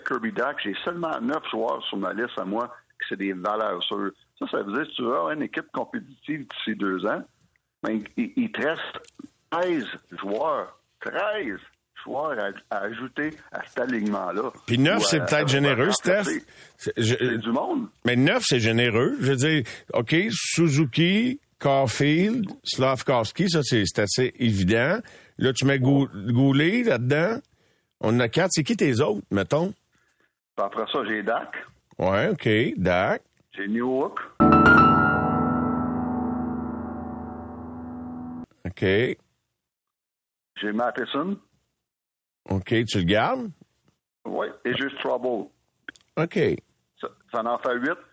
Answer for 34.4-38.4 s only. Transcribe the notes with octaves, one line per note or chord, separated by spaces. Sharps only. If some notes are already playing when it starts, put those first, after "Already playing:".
Already playing: E2 D3 A3 E4 E6
E6
F6
E6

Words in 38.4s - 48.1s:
OK. j'ai Matheson, OK, tu le gardes? oui, et juste Trouble. OK. Ça, ça en fait huit.